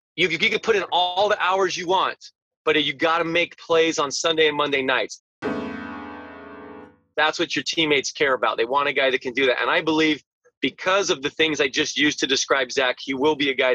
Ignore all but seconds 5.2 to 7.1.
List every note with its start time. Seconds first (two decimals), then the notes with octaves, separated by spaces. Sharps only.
5.42 E2 G2 G#3 A3 B3 C#4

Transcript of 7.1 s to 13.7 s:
That's what your teammates care about. They want a guy that can do that. And I believe because of the things I just used to describe Zach, he will be a guy